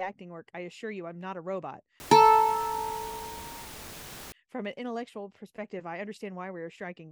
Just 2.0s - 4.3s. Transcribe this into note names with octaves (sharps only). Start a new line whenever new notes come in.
A4 A#5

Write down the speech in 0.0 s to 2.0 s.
acting work, I assure you I'm not a robot.